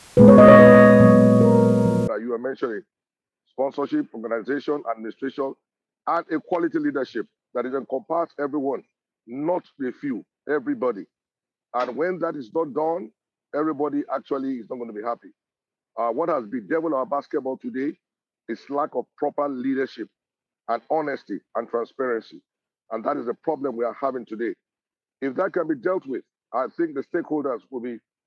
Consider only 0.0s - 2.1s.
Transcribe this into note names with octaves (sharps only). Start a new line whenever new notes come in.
A#2 G#3 B3 B4
C#5
D#5
C#5
B4
A#2 F#3 B3
A#4
F3 G#3 B3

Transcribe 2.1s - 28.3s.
uh, you are mentioning sponsorship, organization, administration, and a quality leadership that is encompass everyone, not the few, everybody. And when that is not done, everybody actually is not going to be happy. Uh, what has bedeviled our basketball today is lack of proper leadership and honesty and transparency. And that is the problem we are having today. If that can be dealt with, I think the stakeholders will be